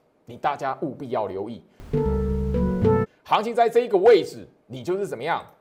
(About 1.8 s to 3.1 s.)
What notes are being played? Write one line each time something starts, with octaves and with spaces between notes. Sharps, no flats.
D3 B3 A4 A#4
C#2 G3
F#3 A#3 B4
G2 C3 A3 B3 A4